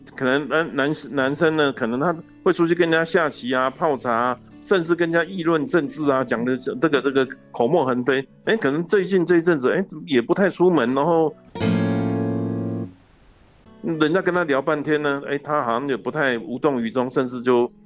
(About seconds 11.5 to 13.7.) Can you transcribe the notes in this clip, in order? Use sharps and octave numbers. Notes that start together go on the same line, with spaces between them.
A#4
A2 F3 A#3 C#4 A4